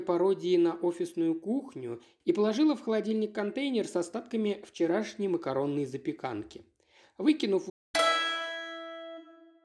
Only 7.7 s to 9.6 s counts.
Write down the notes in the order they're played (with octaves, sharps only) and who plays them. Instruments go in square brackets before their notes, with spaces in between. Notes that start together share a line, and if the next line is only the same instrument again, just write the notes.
[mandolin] E4 E5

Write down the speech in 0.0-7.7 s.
пародии на офисную кухню и положила в холодильник контейнер с остатками вчерашней макаронной запеканки. Выкинув